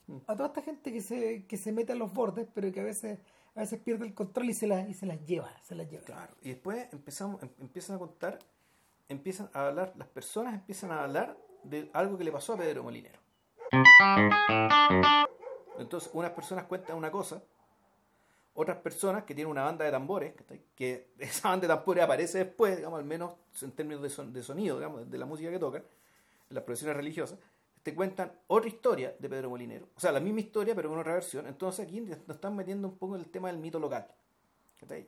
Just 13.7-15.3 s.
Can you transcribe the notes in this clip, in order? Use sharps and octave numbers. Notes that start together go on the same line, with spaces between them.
C3
B5
G3
G#2
G#4
A2
D4
F#2
D4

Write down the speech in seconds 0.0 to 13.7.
A toda esta gente que se, que se mete a los bordes, pero que a veces, a veces pierde el control y se, la, y se las lleva. Se las lleva. Claro, y después empezamos, em- empiezan a contar, empiezan a hablar, las personas empiezan a hablar de algo que le pasó a Pedro Molinero.